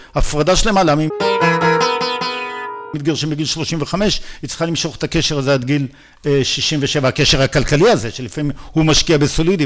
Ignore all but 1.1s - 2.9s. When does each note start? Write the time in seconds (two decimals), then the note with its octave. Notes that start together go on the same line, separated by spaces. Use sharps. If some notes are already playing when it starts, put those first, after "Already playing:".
Already playing: G#4
1.20 G3 A#4
1.40 E3 B4
1.61 E3 A#4
1.80 B3
2.01 B3
2.21 B3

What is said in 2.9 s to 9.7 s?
מתגרשים בגיל 35, היא צריכה למשוך את הקשר הזה עד גיל אה, 67, הקשר הכלכלי הזה, שלפעמים הוא משקיע בסולידי